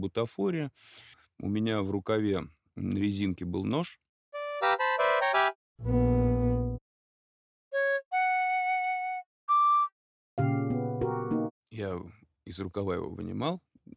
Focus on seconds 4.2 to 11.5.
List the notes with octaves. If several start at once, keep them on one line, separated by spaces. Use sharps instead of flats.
D5
G4 B4 F5 A#5 D6 E6
C5 A5 B5
B4 C5 D5 E5
C#5 G5 A#5
G4 E5 G#5 B5 D6 F6
A#1 B3
C#5
F#5
D6
A#2 C#3 G4 F5
B3
F#4 G4 A#4
A#3 D#4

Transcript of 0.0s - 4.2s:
бутафория. У меня в рукаве на резинке был нож,